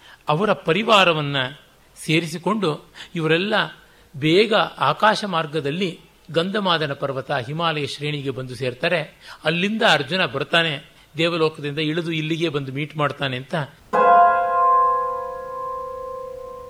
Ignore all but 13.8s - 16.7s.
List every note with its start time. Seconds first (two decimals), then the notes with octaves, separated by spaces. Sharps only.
13.93 B4 C5 F5 G#5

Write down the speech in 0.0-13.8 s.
ಅವರ ಪರಿವಾರವನ್ನು ಸೇರಿಸಿಕೊಂಡು ಇವರೆಲ್ಲ ಬೇಗ ಆಕಾಶ ಮಾರ್ಗದಲ್ಲಿ ಗಂಧಮಾದನ ಪರ್ವತ ಹಿಮಾಲಯ ಶ್ರೇಣಿಗೆ ಬಂದು ಸೇರ್ತಾರೆ. ಅಲ್ಲಿಂದ ಅರ್ಜುನ ಬರ್ತಾನೆ. ದೇವಲೋಕದಿಂದ ಇಳಿದು ಇಲ್ಲಿಗೆ ಬಂದು ಮೀಟ್ ಮಾಡ್ತಾನೆ ಅಂತ